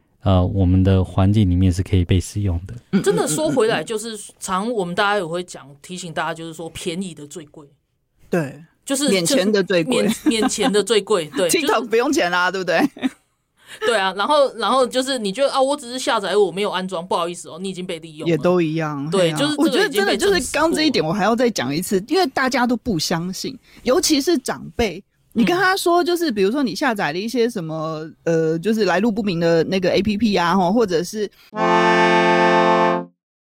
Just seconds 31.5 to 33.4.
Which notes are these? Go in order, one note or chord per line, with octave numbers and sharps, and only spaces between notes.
F3 A3 C4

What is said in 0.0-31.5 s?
呃我们的环境里面是可以被使用的。真的说回来，就是常我们大家也会讲提醒大家，就是说便宜的最贵，对，就是免钱的最贵，免免钱的最贵，对， 这套不用钱啦，对不对？对啊，然后然后就是你觉得啊，我只是下载，我没有安装，不好意思哦，你已经被利用了，也都一样。对，啊、就是我觉得真的就是刚这一点，我还要再讲一次，因为大家都不相信，尤其是长辈，你跟他说，就是比如说你下载了一些什么呃，就是来路不明的那个 APP 啊，哈，或者是